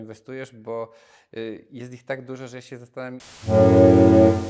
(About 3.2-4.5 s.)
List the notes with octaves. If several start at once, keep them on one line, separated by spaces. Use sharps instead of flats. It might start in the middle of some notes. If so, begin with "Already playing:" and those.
F#2 A2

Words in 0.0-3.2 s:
inwestujesz, bo y, jest ich tak dużo, że się zastanawiam,